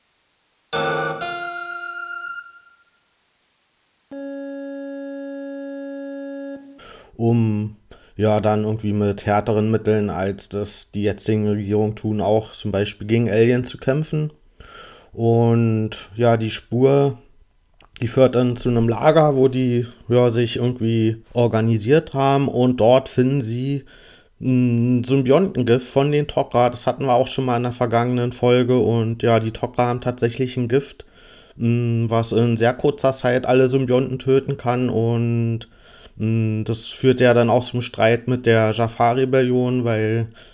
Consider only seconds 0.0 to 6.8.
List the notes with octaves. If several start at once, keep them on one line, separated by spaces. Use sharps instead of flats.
F2 A2 D#3 D6 F#6
F4 F5 F6
C#4 C#5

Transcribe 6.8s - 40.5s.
um ja dann irgendwie mit härteren Mitteln, als das die jetzigen Regierungen tun, auch zum Beispiel gegen Alien zu kämpfen. Und ja, die Spur, die führt dann zu einem Lager, wo die ja, sich irgendwie organisiert haben und dort finden sie ein Symbiontengift von den Tok'ra. Das hatten wir auch schon mal in der vergangenen Folge. Und ja, die Tok'ra haben tatsächlich ein Gift, was in sehr kurzer Zeit alle Symbionten töten kann. Und das führt ja dann auch zum Streit mit der Jafar-Rebellion, weil